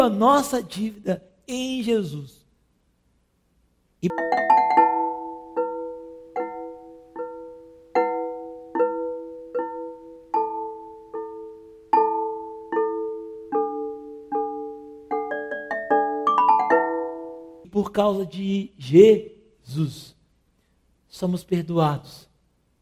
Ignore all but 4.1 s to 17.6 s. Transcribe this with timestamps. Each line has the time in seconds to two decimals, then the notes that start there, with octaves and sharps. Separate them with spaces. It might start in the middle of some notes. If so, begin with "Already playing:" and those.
Already playing: E4 B4
4.18 E5
4.32 F#5
4.37 E5
4.50 A5
4.57 F#5
4.70 F#5
4.77 E4 B4 A5
5.57 E4 B4
6.36 E4 B4 F#5
7.16 E4 B4
7.95 E4 B4 F#5
8.75 E4 B4
9.55 E4 B4
10.34 E4 A4 A5
11.14 E4 A4
11.93 E4 A4 A5
12.72 E4 A4
13.52 D4 A4
14.32 D4 A4
15.11 D4 A4 F#5
15.31 D5
15.51 D5
15.71 E5
15.90 D4 A4 D5
16.27 D6
16.38 B5
16.49 A5
16.59 F#5
16.70 E4 B4 E5